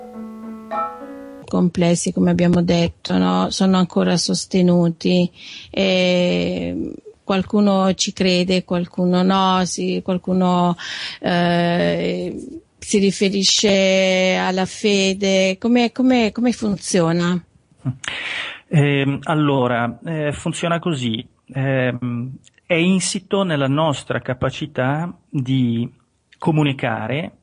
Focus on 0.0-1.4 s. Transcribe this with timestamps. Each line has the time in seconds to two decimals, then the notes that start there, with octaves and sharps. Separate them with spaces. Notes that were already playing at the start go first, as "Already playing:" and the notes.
Already playing: A3 B4 F#5
0.13 A3
0.43 A3
0.71 B3 E5 G#5 C#6 E6
1.00 C#4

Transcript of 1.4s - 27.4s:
complessi, come abbiamo detto, no? sono ancora sostenuti? qualcuno ci crede, qualcuno no, sì, qualcuno eh, si riferisce alla fede, come, come, come funziona? Eh, allora, eh, funziona così. Eh, è insito nella nostra capacità di comunicare